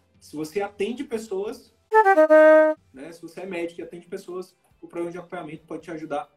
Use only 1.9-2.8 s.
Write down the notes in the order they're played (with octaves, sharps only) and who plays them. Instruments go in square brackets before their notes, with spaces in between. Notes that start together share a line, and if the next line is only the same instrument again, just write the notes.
[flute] A4
G4
D#4
D#4